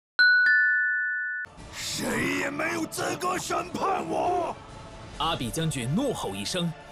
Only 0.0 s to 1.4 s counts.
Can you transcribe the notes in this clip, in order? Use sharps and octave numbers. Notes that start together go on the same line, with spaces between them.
F#6
A6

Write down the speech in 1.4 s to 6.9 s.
谁也没有资格审判我！阿比将军怒吼一声，